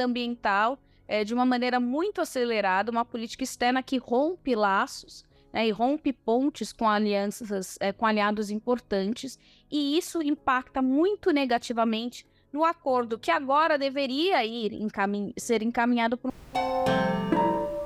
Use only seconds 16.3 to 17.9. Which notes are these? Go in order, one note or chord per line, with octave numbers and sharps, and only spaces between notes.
C4 F#5 A5
C3 F3 G3 A3
E4 D5 A#5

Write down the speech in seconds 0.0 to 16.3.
ambiental é, de uma maneira muito acelerada, uma política externa que rompe laços né, e rompe pontes com alianças, é, com aliados importantes, e isso impacta muito negativamente no acordo que agora deveria ir encamin ser encaminhado por